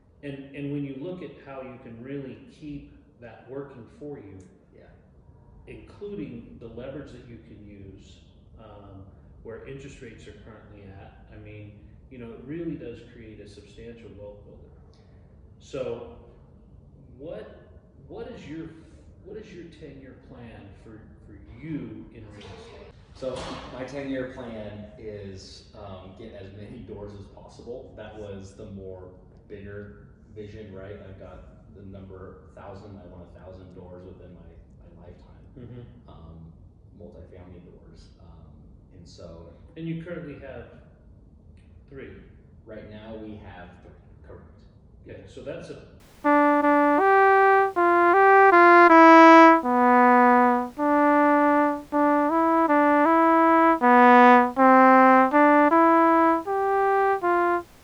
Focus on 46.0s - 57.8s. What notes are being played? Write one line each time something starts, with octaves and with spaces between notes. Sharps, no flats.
D4
D4
G4
F4
G4
F4
E4
B3
D4
D4
E4
D4
E4
B3
C4
D4
E4
G4
F4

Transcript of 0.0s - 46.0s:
And, and when you look at how you can really keep that working for you, Yeah. Including the leverage that you can use, um, where interest rates are currently at, I mean, you know, it really does create a substantial wealth builder. So, what what is your what is your ten year plan for for you in real estate? So my ten-year plan is um, get as many doors as possible. That was the more bigger vision, right? I've got the number thousand. I want a thousand doors within my, my lifetime. Mm-hmm. um, multifamily doors. Um, and so And you currently have three. right now we have three, correct. Okay, so that's a